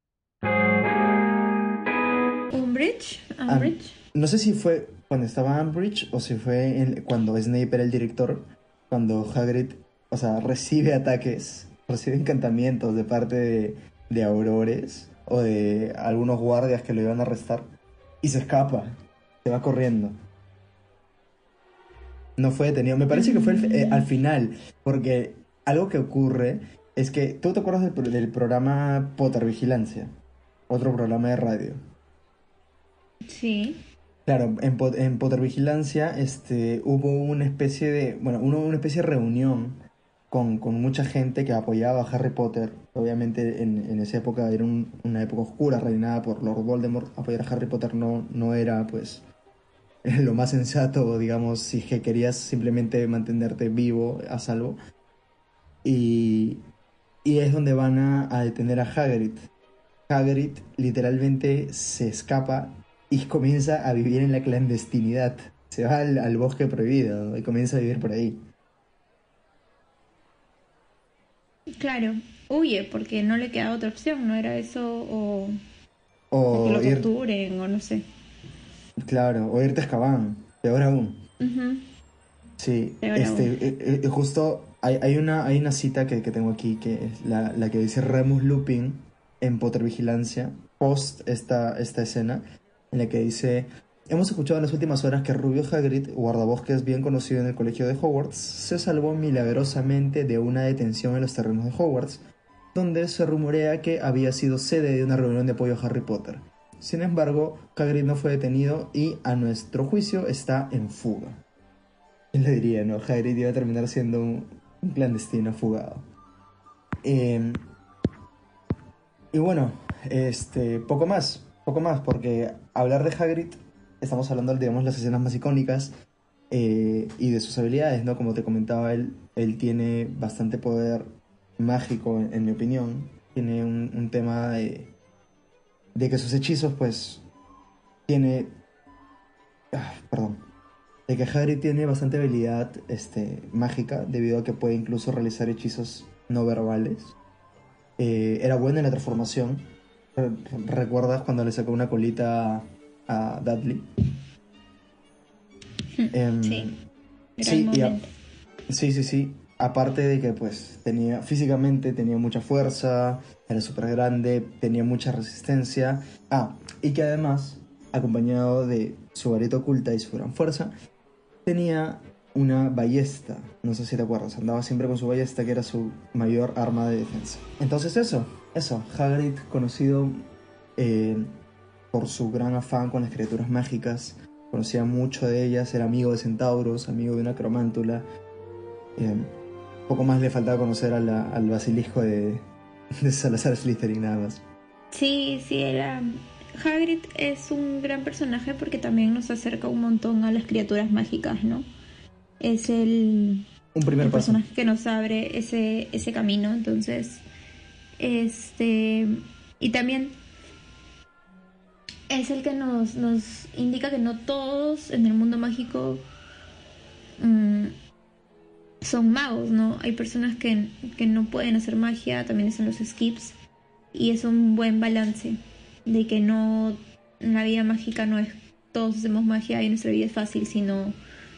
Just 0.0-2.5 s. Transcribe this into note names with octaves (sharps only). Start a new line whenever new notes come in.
G#2 F#3 G#4 C5
G#3 A#3 D#4 G4 G#4
B3 D#4 E4 G#4 B4